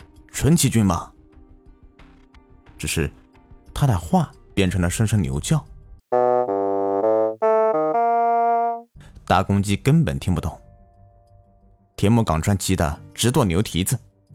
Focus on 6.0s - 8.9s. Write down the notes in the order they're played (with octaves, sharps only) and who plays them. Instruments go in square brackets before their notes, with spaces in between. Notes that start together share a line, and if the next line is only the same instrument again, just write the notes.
[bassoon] B2
G2
A2
A3
D#3
A#3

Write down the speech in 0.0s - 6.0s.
纯崎君吗？”只是他的话变成了声声牛叫，